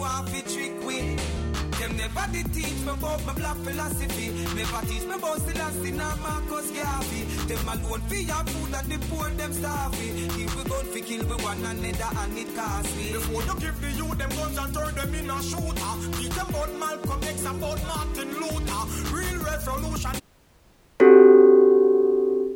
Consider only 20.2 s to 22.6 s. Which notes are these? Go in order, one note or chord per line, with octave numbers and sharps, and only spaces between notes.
C4 D4 F#4 G4 A4 C#5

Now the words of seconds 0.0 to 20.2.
want fi trick we them never did teach me about my black philosophy. Never teach me about Selassie nor Marcus Garvey. Them alone for your food and the poor them starving. If we gun fi kill we one another and it cost me. Before you give the youth them guns and turn them in a shooter Teach them about Malcolm X and about Martin Luther Real revolution